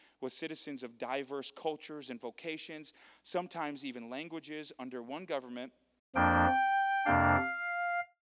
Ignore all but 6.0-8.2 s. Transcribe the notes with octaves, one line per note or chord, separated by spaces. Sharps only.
F2 F3 A#3 D4 G5
F2 C3 A#3 D4 F5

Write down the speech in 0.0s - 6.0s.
with citizens of diverse cultures and vocations, sometimes even languages, under one government